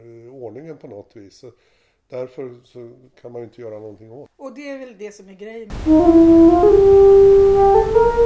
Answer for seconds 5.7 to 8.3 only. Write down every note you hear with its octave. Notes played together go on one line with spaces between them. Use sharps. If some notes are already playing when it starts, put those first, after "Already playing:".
D#4
F4
E4
E4
F4
G#4
G4
G4
A4
A#4
A#4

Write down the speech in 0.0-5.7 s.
ordningen på något vis. Därför så kan man ju inte göra någonting åt Och det är väl det som är grejen